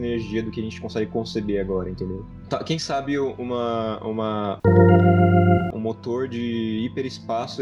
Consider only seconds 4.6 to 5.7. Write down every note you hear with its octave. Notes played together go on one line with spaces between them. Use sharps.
G2 F3 A#4
A#4
F5
F5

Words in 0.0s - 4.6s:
energia do que a gente consegue conceber agora, entendeu? Tá, Quem sabe uma, uma,